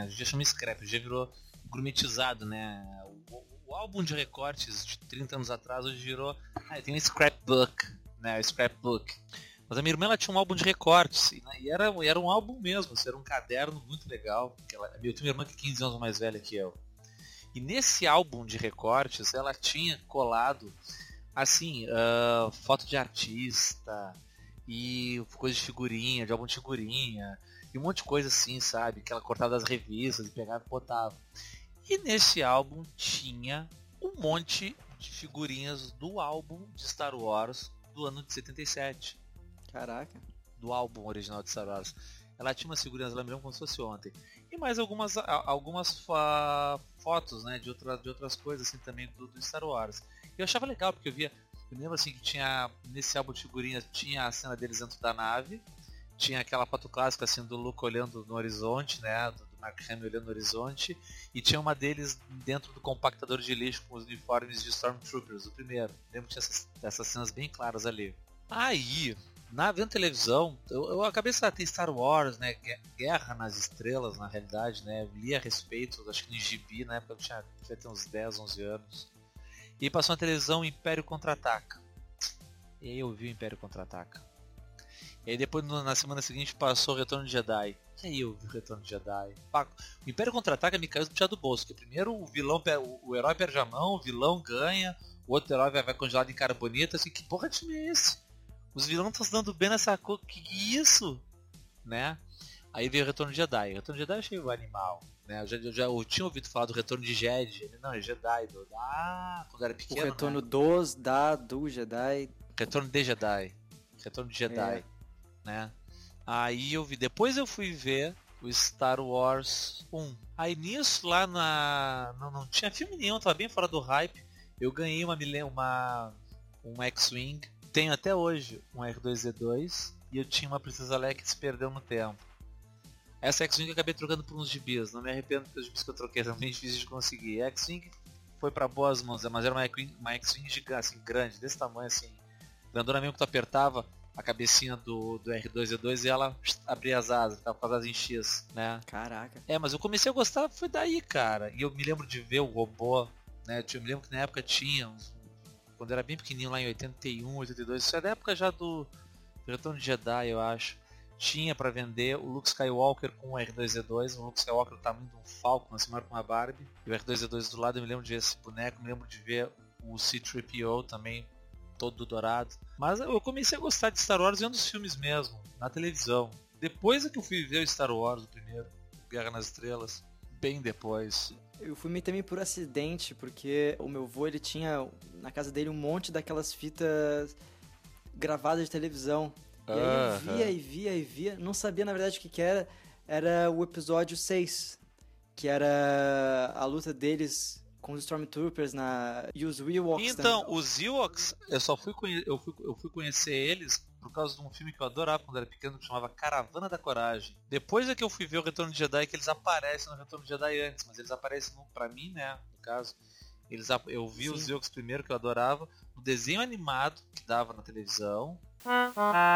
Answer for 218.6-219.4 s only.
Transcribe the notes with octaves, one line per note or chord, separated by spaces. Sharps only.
B3
G#3
F3